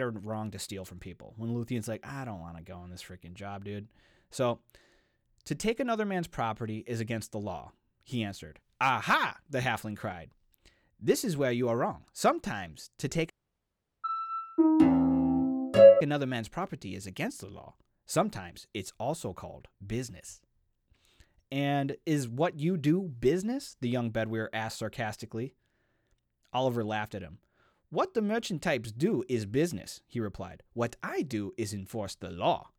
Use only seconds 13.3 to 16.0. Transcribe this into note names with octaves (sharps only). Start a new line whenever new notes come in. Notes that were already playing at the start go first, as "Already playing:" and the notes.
E6
D#4
E2 C4
C#5 E5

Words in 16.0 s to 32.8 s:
another man's property is against the law. Sometimes it's also called business. And is what you do business? The young Bedwyr asked sarcastically. Oliver laughed at him. What the merchant types do is business, he replied. What I do is enforce the law.